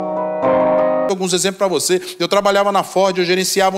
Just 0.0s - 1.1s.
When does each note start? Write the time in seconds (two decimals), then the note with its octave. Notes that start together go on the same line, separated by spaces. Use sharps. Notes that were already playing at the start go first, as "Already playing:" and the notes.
Already playing: D#3 F#3
0.16 B4
0.42 C3 D#3 F#3 C5
0.60 C#5
0.78 D#5